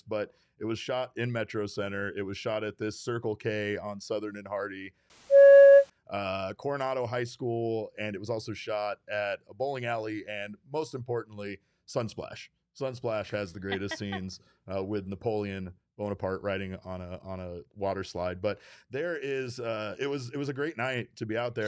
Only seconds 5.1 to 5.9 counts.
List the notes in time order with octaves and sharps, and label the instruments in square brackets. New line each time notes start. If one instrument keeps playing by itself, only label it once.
[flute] C#5